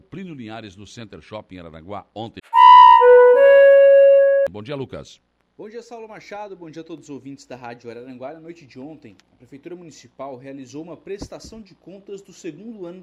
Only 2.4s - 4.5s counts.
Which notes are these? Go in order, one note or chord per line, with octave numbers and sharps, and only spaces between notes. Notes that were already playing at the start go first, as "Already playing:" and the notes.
A#5 B5
B4
C#5